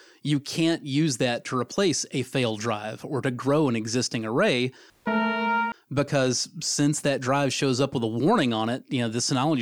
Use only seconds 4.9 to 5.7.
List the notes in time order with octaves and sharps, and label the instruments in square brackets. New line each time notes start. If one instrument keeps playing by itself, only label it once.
[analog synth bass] A3 [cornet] A#4